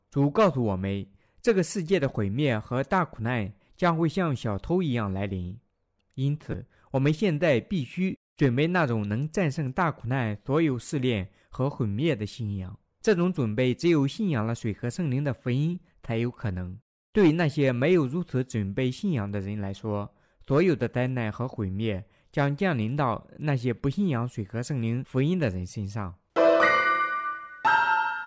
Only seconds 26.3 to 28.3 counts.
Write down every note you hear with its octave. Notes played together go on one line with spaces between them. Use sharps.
E4 B4 C5 D5
D6 F#6 A#6 C7
A5 A#5 E6 F6 G6